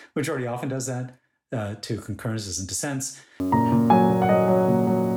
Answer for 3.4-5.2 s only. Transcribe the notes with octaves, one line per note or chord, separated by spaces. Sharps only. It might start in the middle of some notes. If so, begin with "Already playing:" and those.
Already playing: F#2
A#2 A#5
A#2
F#3 G#5
A#2
F#5
F#3 D#5
F#3
A#2
F#3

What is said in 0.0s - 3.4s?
Majority often does that uh, to concurrences and dissents.